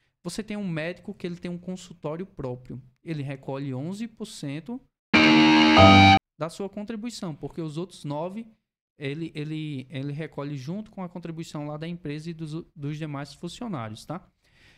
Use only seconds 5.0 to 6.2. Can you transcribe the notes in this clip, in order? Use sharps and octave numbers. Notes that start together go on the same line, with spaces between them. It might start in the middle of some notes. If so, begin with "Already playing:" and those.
A#3 D#4 D7
G2 E5 F5 G5 D#6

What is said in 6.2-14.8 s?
da sua contribuição, porque os outros 9 ele, ele, ele recolhe junto com a contribuição lá da empresa e dos, dos demais funcionários, tá?